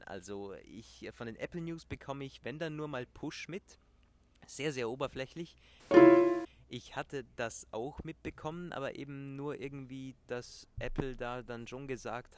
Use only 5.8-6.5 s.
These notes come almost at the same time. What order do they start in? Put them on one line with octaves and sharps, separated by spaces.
C#5 F4 E4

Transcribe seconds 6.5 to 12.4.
Ich hatte das auch mitbekommen, aber eben nur irgendwie, dass Apple da dann schon gesagt